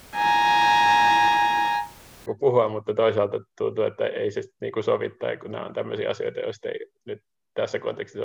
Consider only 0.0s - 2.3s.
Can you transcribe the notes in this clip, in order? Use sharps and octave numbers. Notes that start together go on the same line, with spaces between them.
G#5 A#5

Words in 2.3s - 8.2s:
kuin puhua, mutta toisaalta tuntuu, että ei se niin kuin sovi, tai kun nämä on tämmöisiä asioita, joista ei nyt tässä kontekstissa